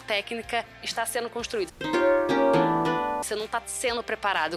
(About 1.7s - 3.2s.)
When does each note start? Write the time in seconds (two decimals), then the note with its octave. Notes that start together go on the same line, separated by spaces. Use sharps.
1.81 D#4 C5
1.93 F4 G4 C#5
2.29 A#3 C#4 G4
2.53 E3 A3 B3 D4
2.85 D4 B4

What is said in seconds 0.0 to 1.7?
técnica está sendo construída.